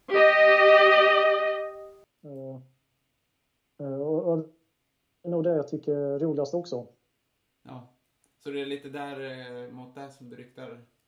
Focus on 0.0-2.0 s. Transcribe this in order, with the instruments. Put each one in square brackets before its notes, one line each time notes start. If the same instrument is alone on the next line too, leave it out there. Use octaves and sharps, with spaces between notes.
[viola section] G4 D#5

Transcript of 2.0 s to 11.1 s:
Eh, och, och det är nog det jag tycker är roligast också. Ja, så det är lite där eh, mot det som du riktar